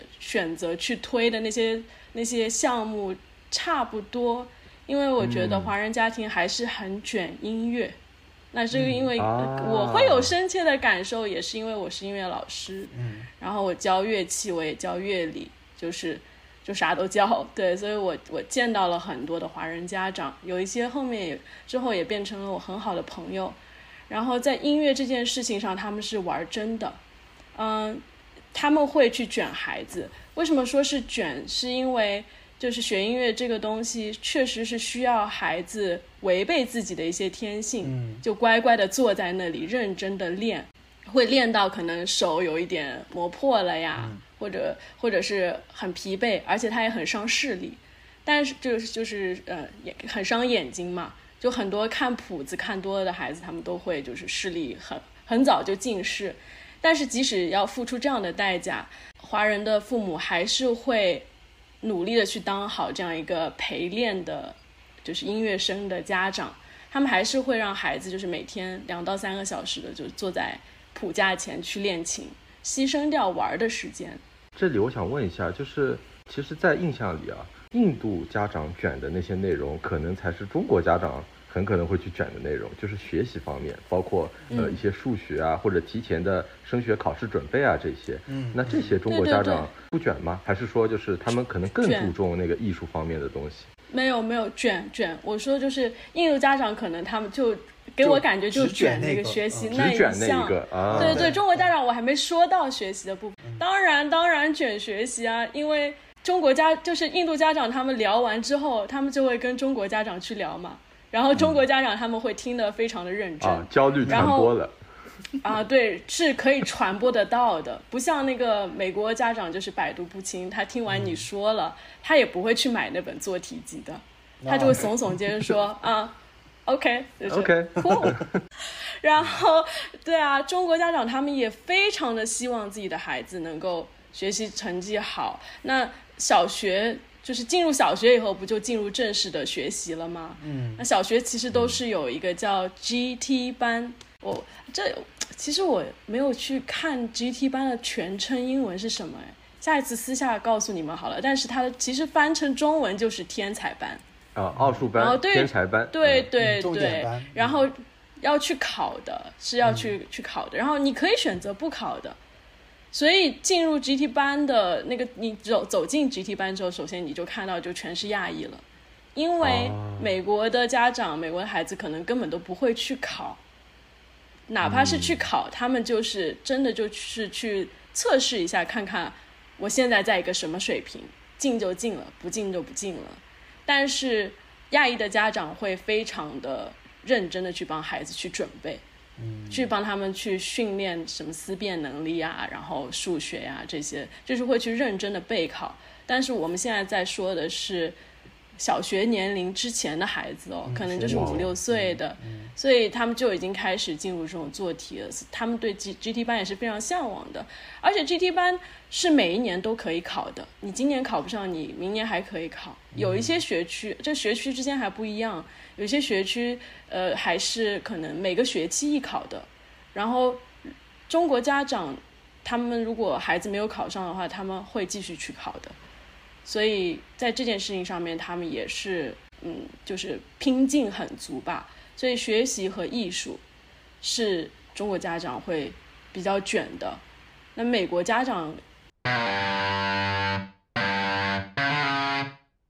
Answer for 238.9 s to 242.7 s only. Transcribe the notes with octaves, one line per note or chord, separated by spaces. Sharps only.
B2
A#2
G2
A#2
G2
C#3
D3
C#3